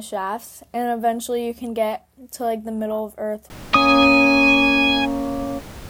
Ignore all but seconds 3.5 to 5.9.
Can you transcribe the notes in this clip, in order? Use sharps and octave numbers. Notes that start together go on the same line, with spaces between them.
A#3 C#4 G#5 D#6